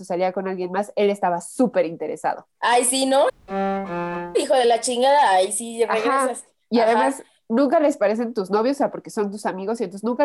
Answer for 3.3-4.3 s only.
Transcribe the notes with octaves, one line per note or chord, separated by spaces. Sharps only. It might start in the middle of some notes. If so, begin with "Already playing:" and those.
G3
F3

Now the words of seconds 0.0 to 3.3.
salía con alguien más, él estaba súper interesado. Ay, sí, ¿no?